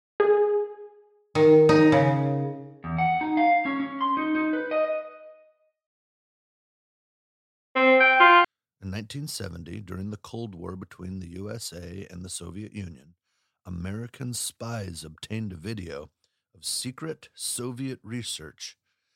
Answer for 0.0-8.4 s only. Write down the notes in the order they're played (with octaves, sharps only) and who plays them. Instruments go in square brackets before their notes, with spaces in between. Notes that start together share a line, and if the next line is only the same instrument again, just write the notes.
[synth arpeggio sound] G#4
[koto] D#3
D#4
C#3
[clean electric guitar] E2
F#5
D#4
F5
C#4
C#4
C6
D#4
D#4
B4
D#5
[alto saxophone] C4
G5
F4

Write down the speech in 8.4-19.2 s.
In 1970, during the Cold War between the USA and the Soviet Union, American spies obtained a video of secret Soviet research.